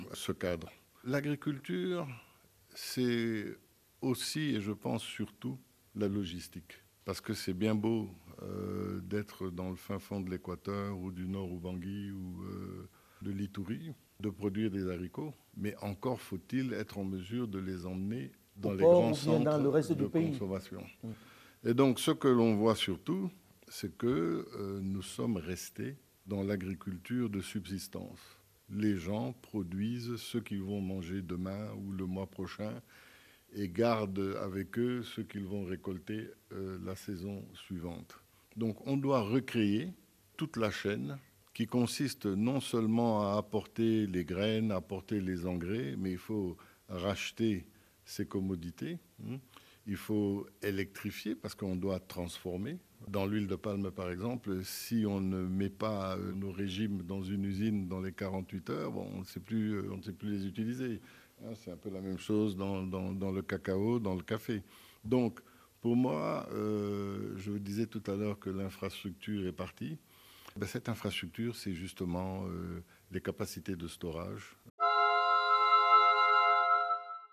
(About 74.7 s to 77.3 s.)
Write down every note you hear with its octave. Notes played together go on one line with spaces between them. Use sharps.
G#4 C5 F5 E6